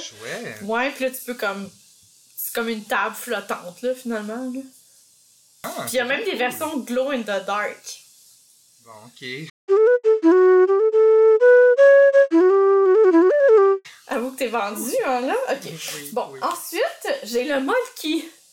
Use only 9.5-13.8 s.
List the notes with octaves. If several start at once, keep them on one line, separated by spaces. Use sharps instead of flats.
G4
A4
B4
A4
E4
F#4
G4
A4
A4
B4
C#5
C#5
E4
F#4
G4
F#4
A4
F#4
E4
F#4
D5
C#5
A4
G4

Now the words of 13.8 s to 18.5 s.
Avoue que t'es vendu hein là? OK. Oui, Bon, oui. ensuite, j'ai le Molki.